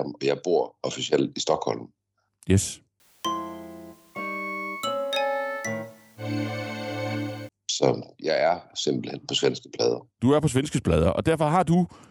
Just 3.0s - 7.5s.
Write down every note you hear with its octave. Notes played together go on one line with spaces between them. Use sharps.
F2 G#3 E4 C6
G3 D#4 C#6
C4 C#4 E6 F#7
A4 C#5 D5 G#5
A2 D#3 B6
A2 D4 C5 F#5 C#7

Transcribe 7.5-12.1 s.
Så jeg er simpelthen på svenske plader. Du er på svenske plader, og derfor har du